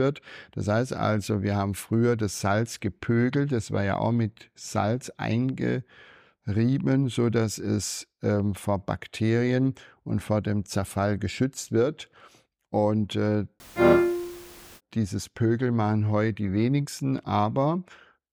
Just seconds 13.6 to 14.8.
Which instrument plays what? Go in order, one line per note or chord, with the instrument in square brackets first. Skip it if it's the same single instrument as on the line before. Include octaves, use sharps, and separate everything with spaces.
[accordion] E2 B2 G3 [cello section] F4